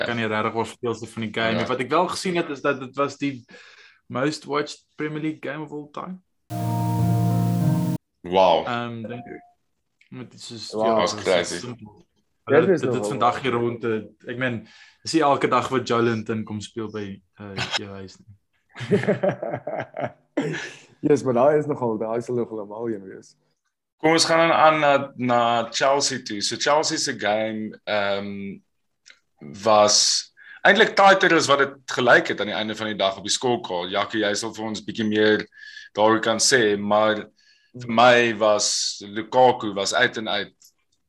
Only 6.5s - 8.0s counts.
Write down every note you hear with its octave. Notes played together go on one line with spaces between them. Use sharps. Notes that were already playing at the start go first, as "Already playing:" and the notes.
Already playing: A#2 F3 D#4
A#3
A#3
A#2 F3 A#3
C4
C3 D#3